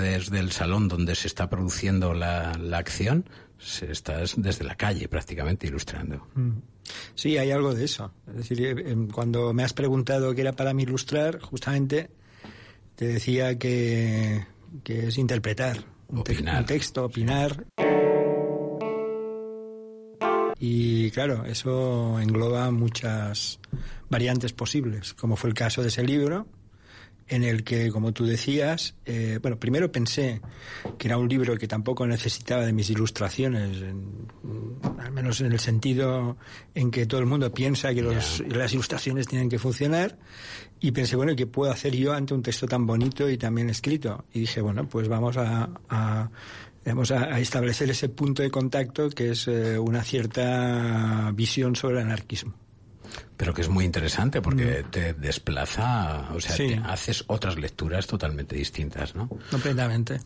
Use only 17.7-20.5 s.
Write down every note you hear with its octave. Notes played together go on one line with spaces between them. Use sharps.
D3 D#3 F#3 A3
A3
A3 F4 G4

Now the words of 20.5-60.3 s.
y claro, eso engloba muchas variantes posibles, como fue el caso de ese libro, en el que, como tú decías, eh, bueno, primero pensé que era un libro que tampoco necesitaba de mis ilustraciones, al menos en el sentido en que todo el mundo piensa que las ilustraciones tienen que funcionar, y pensé, bueno, ¿qué puedo hacer yo ante un texto tan bonito y tan bien escrito? Y dije, bueno, pues vamos a, a vamos a, establecer ese punto de contacto que es eh, una cierta visión sobre el anarquismo. Pero que es muy interesante porque mm. te desplaza, o sea, te haces otras lecturas totalmente distintas, ¿no? Completamente.